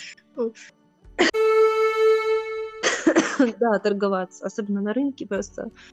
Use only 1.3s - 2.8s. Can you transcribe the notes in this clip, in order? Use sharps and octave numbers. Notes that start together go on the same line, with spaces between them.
A4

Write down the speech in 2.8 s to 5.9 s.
Да, торговаться. Особенно на рынке просто